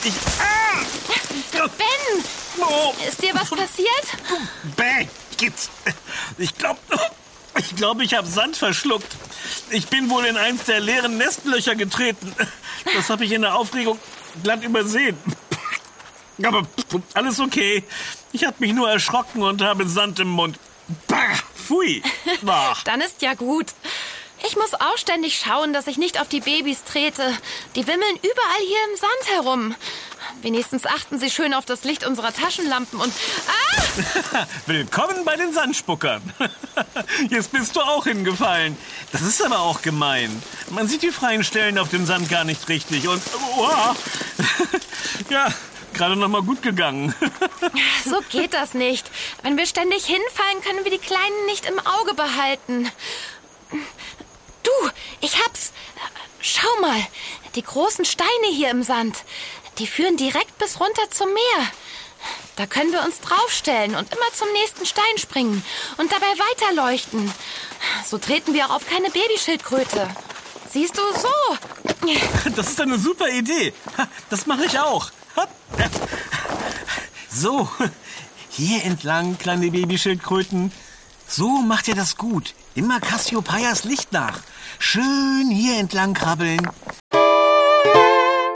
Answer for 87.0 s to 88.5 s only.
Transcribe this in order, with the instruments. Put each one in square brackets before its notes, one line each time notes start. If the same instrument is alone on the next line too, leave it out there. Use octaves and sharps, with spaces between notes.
[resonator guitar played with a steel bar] E4 G#4 [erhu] D5
[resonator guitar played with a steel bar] G#4
[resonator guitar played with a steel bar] F4 A4 [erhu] C5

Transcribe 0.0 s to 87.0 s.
Ich. Ah! Ben! Oh. Ist dir was passiert? Bäh, geht's. Ich glaube, ich glaube, ich habe Sand verschluckt. Ich bin wohl in eins der leeren Nestlöcher getreten. Das habe ich in der Aufregung glatt übersehen. Aber alles okay. Ich habe mich nur erschrocken und habe Sand im Mund. Bah, pfui. Ach. Dann ist ja gut. Ich muss auch ständig schauen, dass ich nicht auf die Babys trete. Die wimmeln überall hier im Sand herum. Wenigstens achten sie schön auf das Licht unserer Taschenlampen und... Ah! Willkommen bei den Sandspuckern. Jetzt bist du auch hingefallen. Das ist aber auch gemein. Man sieht die freien Stellen auf dem Sand gar nicht richtig und... Oh, ja, gerade noch mal gut gegangen. so geht das nicht. Wenn wir ständig hinfallen, können wir die Kleinen nicht im Auge behalten. Du, ich hab's. Schau mal, die großen Steine hier im Sand, die führen direkt bis runter zum Meer. Da können wir uns draufstellen und immer zum nächsten Stein springen und dabei weiterleuchten. So treten wir auch auf keine Babyschildkröte. Siehst du, so. Das ist eine super Idee. Das mache ich auch. So, hier entlang, kleine Babyschildkröten. So macht ihr das gut. Immer Cassiopeias Licht nach. Schön hier entlang krabbeln.